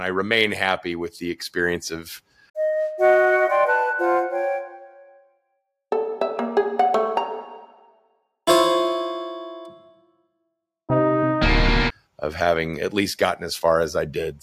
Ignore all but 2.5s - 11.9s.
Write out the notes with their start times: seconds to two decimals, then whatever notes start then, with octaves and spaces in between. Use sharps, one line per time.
2.55 D#5
2.99 F#4 D#5 F#5
3.49 D5 G5 C6
3.66 B4 A5 F#6
3.98 F4 C5 F#5
4.30 C#5 G5
5.92 A4
6.21 E5
6.39 A#3
6.57 G#4
6.79 F#5
6.94 A3
7.17 A#5
8.47 E4 F4 C5 C#5 D#6
10.90 C3 D#4
11.42 D1 B2 A#3